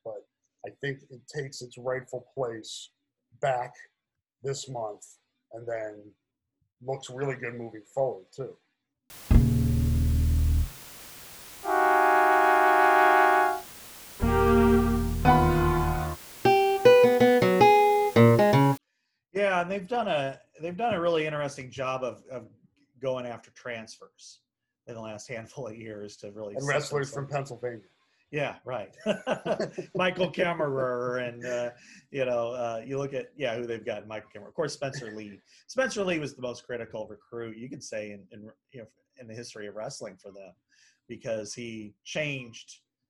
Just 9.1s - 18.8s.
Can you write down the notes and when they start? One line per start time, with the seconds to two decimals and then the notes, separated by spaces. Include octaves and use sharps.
9.31 D#1 C#3
11.66 D#4 F#4 G4 F5 G#5
14.21 E1 E2 A#2 A#3 G4
15.25 D#2 B3 F4 F#5 B5
16.45 G4
16.85 B4
17.04 B3
17.20 B3
17.42 F#3
17.61 G#4
18.16 A#2
18.39 G#3
18.53 C#3